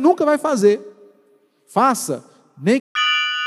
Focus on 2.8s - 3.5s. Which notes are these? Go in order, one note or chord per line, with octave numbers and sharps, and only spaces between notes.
D#6 F#6 A6 D7 F#7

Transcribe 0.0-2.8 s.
nunca vai fazer. Faça, nem